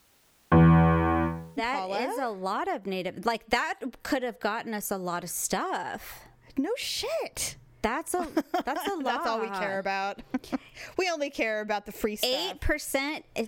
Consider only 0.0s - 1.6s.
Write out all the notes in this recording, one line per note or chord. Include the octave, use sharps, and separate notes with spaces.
E2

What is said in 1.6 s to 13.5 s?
That Paula. is a lot of Native. Like that could have gotten us a lot of stuff. no shit. That's a that's a lot. That's all we care about. we only care about the free stuff. Eight percent